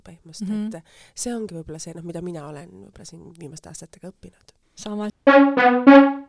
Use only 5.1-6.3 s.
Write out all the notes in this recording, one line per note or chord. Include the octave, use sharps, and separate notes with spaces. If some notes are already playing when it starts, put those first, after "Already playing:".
C#4
B3
C#4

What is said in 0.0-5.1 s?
pehmust mm, -hmm. et see ongi võib-olla see, noh, mida mina olen võib-olla siin viimaste aastatega õppinud sama